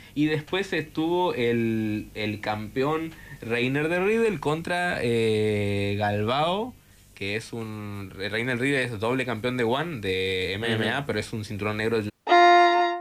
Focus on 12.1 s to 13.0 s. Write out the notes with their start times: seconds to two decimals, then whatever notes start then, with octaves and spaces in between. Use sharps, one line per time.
12.29 F4 A#5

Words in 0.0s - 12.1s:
Y después estuvo el, el campeón Reiner de Riddle contra eh, Galbao, que es un... Reiner Riddle es doble campeón de One, de MMA, pero es un cinturón negro de